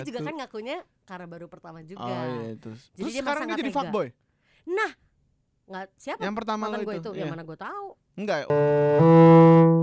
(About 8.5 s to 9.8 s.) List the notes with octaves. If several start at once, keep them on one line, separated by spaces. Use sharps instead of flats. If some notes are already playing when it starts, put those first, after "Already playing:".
Already playing: D3
E3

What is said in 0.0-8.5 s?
satu. juga kan ngakunya karena baru pertama juga Oh iya, terus. Jadi terus dia sekarang dia jadi tega. fuckboy. nah nggak siapa Yang pertama lo itu, itu, iya. yang mana gue tahu Enggak,